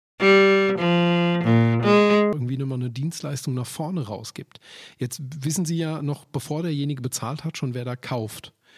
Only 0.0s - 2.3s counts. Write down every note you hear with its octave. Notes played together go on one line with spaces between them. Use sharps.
G3
F3
A#2
G#3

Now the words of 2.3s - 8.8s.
irgendwie nochmal eine Dienstleistung nach vorne rausgibt. Jetzt wissen Sie ja noch, bevor derjenige bezahlt hat, schon wer da kauft.